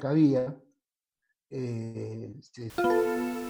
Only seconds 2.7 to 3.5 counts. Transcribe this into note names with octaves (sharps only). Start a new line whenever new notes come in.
F4
B3
A4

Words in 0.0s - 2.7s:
que había, eh, se